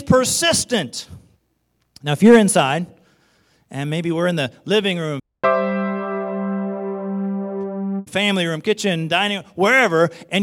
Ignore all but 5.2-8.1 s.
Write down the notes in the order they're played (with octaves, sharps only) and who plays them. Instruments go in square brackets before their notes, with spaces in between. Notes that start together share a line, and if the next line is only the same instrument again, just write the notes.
[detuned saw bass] G3 [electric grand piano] C5 E5 D6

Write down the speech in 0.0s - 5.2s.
persistent. Now, if you're inside, and maybe we're in the living room,